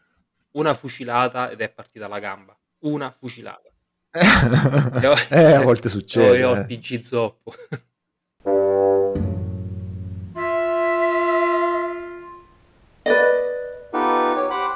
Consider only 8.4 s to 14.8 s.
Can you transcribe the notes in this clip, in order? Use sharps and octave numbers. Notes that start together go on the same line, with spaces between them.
G2
A1 F#2
F4 E5
B4 D5 D#5
B3 D#4 F4 G4 A4 B4
G4 C#5
G4 C5 F#5 B5 D6 F#6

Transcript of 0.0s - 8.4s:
una fucilata ed è partita la gamba. Una fucilata. eh, a volte succede. Io ho il PG zoppo.